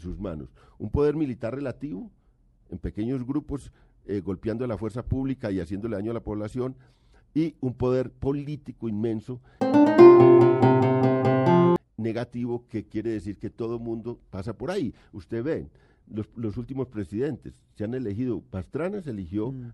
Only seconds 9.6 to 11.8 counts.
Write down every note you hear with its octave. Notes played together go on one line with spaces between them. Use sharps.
C4
D4
D#4
C3 F4
C3
C3
C3
C3
C3
C3
F3